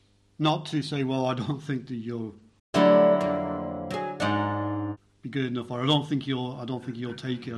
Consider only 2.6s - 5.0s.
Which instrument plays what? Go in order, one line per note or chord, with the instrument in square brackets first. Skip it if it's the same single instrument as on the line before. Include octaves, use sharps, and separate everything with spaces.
[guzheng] D3 F#3 E4 [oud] G3 A3 D5
[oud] F2 A#3
F#3 G#4
[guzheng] G#2 F#5 [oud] D4 D#4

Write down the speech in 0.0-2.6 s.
not to say, "Well, I don't think that you'll